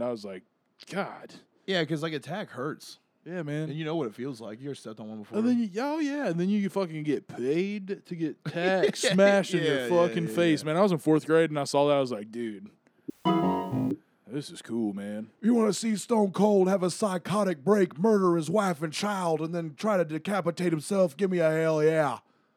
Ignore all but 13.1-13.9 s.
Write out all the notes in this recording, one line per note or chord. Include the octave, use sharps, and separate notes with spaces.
E3 F#3 G#4 F5 B5
F#2 A#5
G#1 B2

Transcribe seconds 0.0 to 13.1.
I was like, God. yeah, because like attack hurts, Yeah, man. and you know what it feels like. You ever stepped on one before? And then you, oh yeah, and then you fucking get paid to get tacks smashed in Yeah, your yeah, fucking yeah, face, yeah. man. I was in fourth grade and I saw that. I was like, dude,